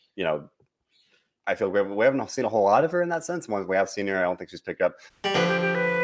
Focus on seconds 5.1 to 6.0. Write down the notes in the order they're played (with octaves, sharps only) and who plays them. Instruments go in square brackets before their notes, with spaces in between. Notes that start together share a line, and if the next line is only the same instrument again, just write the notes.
[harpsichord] G3
[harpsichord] D3 F3 [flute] B4
[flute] G4
G4
B4